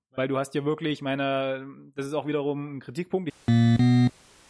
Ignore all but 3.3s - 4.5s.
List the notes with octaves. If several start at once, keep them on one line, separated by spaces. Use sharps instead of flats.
A#2 A#3
B2 B3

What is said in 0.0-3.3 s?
weil du hast ja wirklich, ich meine, das ist auch wiederum ein Kritikpunkt.